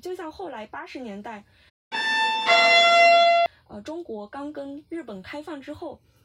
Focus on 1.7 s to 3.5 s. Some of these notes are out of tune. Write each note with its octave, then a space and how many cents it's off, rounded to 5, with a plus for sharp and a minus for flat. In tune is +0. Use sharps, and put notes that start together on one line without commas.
A5 +15
F5 -35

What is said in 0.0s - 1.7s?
就像后来八十年代。